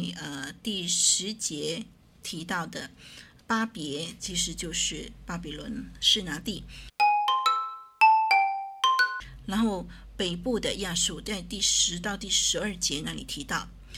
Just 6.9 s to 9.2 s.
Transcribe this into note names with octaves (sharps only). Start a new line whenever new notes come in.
G#5
C6
E6
A5
G5
C6
F#6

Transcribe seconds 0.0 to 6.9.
呃第十节提到的巴别，其实就是巴比伦示拿地，